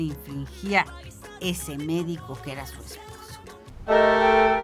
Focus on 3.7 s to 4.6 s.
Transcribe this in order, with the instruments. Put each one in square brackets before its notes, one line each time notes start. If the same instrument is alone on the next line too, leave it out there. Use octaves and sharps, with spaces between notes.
[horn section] A3 A4 [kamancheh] G4 A#4 [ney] D#5
[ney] G5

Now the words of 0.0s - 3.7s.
infringía ese médico que era su esposo.